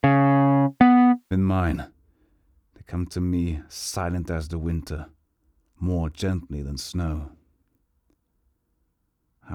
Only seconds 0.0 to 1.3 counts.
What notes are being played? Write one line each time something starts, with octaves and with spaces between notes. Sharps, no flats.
C#3
B3